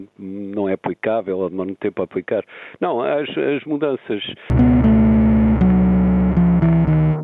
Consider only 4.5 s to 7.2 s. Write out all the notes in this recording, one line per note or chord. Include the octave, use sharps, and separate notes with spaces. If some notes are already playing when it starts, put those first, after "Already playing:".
Already playing: C#2 B2
B3
A3
F#3
F3
E3
D#3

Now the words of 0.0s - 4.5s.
não é aplicável ou demora muito tempo a aplicar. Não, as, as mudanças